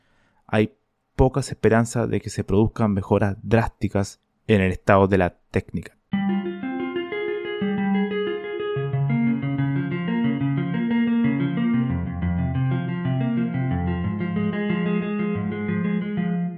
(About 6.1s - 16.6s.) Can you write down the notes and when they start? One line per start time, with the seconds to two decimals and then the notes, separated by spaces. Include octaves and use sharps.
6.13 G3
6.29 F4
6.46 F4
6.63 C4
6.80 F4
6.96 F4
7.12 G#4
7.28 F4
7.45 G#4
7.61 G3
7.78 G3
7.95 G#4
8.11 G#4
8.27 F4
8.44 G#4
8.60 G#4
8.76 C#3
8.93 C#3
9.10 A#3
9.27 C#3
9.43 C#3
9.58 C#3
9.76 F3
9.91 F3
10.08 A#3
10.24 C#3
10.41 C#3
10.57 F3
10.74 A#3
10.91 A#3
11.07 A#3
11.24 C#3
11.40 F3
11.57 A#3
11.74 C3
11.90 F2
12.07 F2
12.22 F2
12.38 C3
12.55 C3
12.71 F3
12.89 F3
13.05 C3
13.21 A#3
13.37 F3
13.54 C3
13.71 F2
13.87 F3
14.04 G#2
14.20 F3
14.36 G#3
14.53 G#3
14.70 F3
14.86 G#3
15.02 G#3
15.19 F3
15.35 G#2
15.52 G#3
15.68 F3
15.84 G#3
16.02 G#3
16.17 F3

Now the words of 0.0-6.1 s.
hay pocas esperanzas de que se produzcan mejoras drásticas en el estado de la técnica.